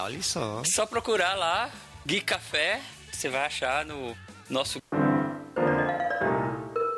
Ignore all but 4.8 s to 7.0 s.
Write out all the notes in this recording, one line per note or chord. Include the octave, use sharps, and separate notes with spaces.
A1 G2 D3 G3 C4
F2 D3 F3 A#3 D4 C5
D5
D#5
F5
F5
D5
C2 A#2 A3 D#4 G4
A#4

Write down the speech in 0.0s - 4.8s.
olha só. Só procurar lá, Geek Café, você vai achar no nosso